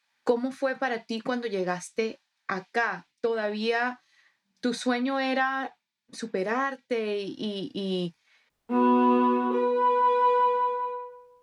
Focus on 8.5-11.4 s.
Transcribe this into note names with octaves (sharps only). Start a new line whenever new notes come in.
B3 F#4
B4